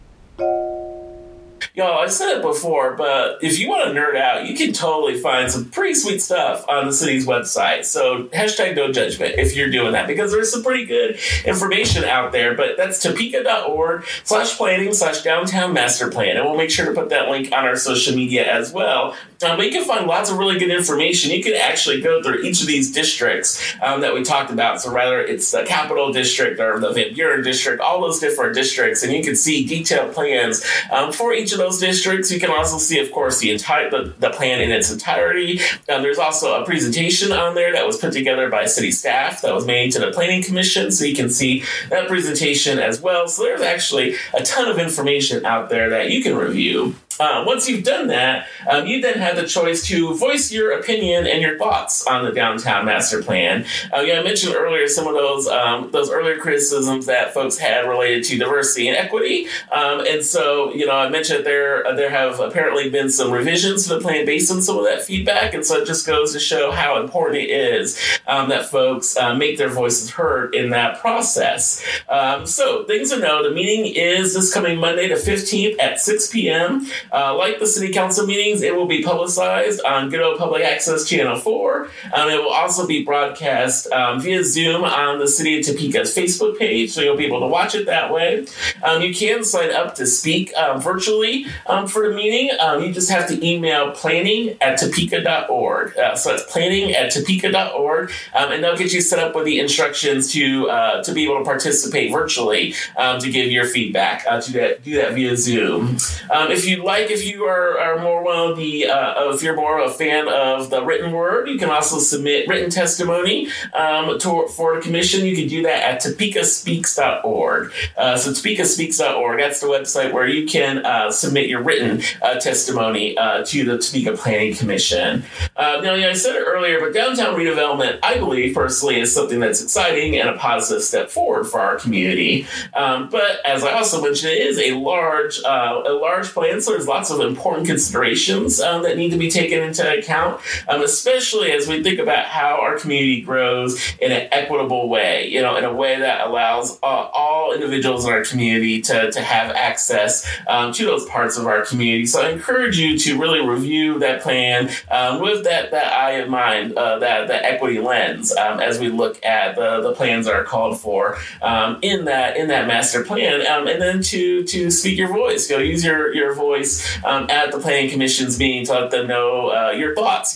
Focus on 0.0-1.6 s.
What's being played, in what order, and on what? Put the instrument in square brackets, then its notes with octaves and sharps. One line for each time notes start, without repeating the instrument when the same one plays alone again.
[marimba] F4 C#5 D#5 F#5